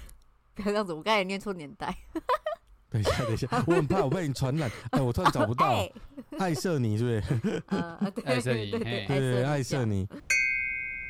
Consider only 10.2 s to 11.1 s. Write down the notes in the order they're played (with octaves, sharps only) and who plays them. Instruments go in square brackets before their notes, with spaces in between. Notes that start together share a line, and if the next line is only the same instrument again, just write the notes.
[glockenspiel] G6 C7 C#7 D#7